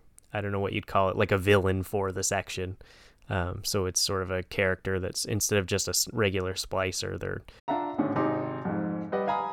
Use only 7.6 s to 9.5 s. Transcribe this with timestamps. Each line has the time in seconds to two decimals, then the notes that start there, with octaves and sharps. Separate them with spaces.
7.68 D4 F4 E5 F#5 A#5
7.98 G#1 A2 D3 C#4
8.16 G#1 C3 D#4 C6 D6
8.65 F2 G#2
9.12 G3 B4 D5 D#5 F#5
9.27 F5 G#5 A#5 B5 D#6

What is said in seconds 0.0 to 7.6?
I don't know what you'd call it, like a villain for the section. Um, so it's sort of a character that's instead of just a regular splicer, they're